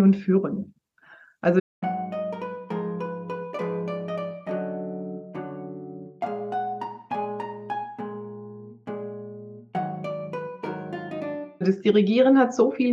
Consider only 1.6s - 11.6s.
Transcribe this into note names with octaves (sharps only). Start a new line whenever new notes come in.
G#2 F#3 F#5
D#5
A#4
B4
G#2 F3 G#3 A#4
B4
B4
D5
G#2 F3 G#3 B4
D5
D#5
D5
F#2 D3 F#3 D#5
F#2 D3 F#3
A#2 G#3 F5
F#5
A#5
A#2 G#3 G#5
A#5
G#5
A#2 G#3
A#2 G#3
G#2 D#3 F#3 F#5
D5
B4
G#2 D#3 F#3 A#4
F4
D#4
D4